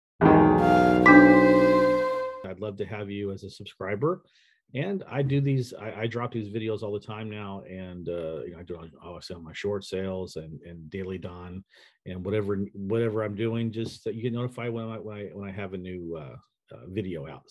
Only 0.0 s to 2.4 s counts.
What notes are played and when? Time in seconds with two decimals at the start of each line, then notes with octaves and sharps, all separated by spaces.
0.21 B1 E2 G#2 D#3
0.61 F5
1.06 D4 C5 D6 B6